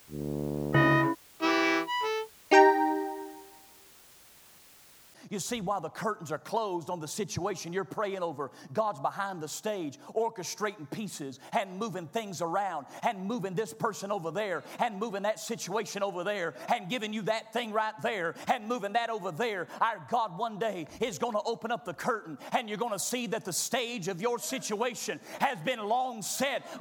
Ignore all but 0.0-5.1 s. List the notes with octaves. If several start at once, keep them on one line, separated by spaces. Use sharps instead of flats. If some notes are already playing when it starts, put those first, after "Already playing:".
D2
C#3 E4 D#5
E3 E4 G4
B5
A4
D#4 G4 G5 A#5